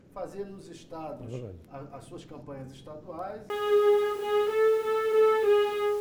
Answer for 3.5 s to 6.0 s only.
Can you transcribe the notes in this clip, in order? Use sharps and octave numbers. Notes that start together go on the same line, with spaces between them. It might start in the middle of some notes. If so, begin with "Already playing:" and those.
Already playing: G#4
G#4
A4
A4
A4
G#4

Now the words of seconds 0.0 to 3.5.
fazer nos estados é a, as suas campanhas estaduais